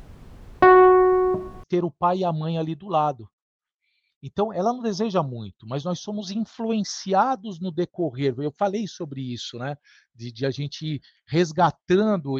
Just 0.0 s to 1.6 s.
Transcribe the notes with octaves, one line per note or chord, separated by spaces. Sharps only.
F#4